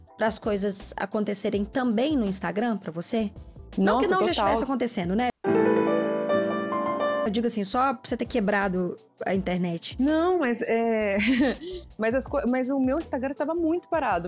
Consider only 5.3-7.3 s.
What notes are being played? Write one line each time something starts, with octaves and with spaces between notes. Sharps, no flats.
A2 E3 G3 G4
A4
B4
B4
D5
A2 G3 D5
D5
C6
C6
D5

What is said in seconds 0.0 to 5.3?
para as coisas acontecerem também no Instagram para você? Não Nossa, que não já total. estivesse acontecendo, né?